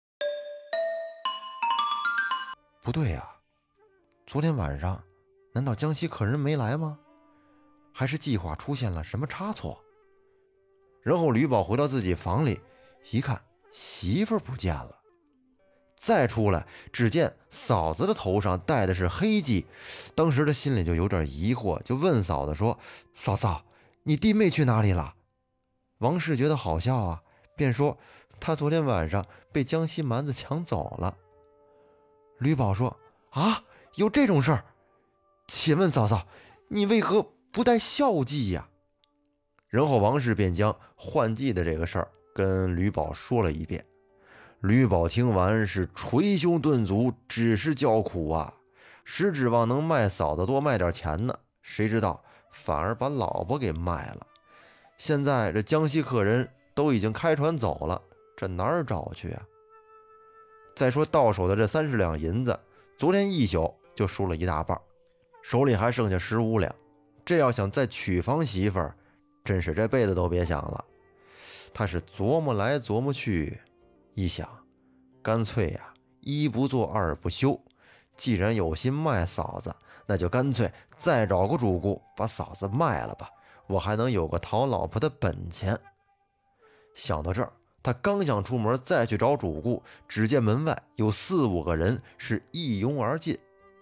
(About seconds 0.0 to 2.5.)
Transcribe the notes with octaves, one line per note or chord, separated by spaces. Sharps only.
D5
E5
C6
A#5
C6
D6
D6
F6
G6
C6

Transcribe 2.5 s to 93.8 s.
不对呀，昨天晚上难道江西客人没来吗？还是计划出现了什么差错？然后吕宝回到自己房里，一看媳妇不见了，再出来，只见嫂子的头上戴的是黑髻，当时他心里就有点疑惑，就问嫂子说：“嫂嫂，你弟妹去哪里了？”王氏觉得好笑啊，便说：“他昨天晚上被江西蛮子抢走了。”吕宝说：“啊，有这种事儿？请问嫂嫂，你为何不带孝髻呀？”然后王氏便将换季的这个事儿跟吕宝说了一遍。吕宝听完是捶胸顿足，只是叫苦啊！实指望能卖嫂子多卖点钱呢，谁知道反而把老婆给卖了。现在这江西客人都已经开船走了，这哪儿找去啊？再说到手的这三十两银子，昨天一宿就输了一大半，手里还剩下十五两。这要想再娶房媳妇儿，真是这辈子都别想了。他是琢磨来琢磨去，一想，干脆呀，一不做二不休。既然有心卖嫂子，那就干脆再找个主顾把嫂子卖了吧，我还能有个讨老婆的本钱。想到这儿。他刚想出门再去找主顾，只见门外有四五个人是一拥而进。